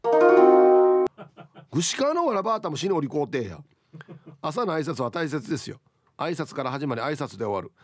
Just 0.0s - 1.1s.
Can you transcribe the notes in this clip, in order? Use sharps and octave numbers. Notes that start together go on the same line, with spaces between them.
A#3
D#4
F4
F#4
C4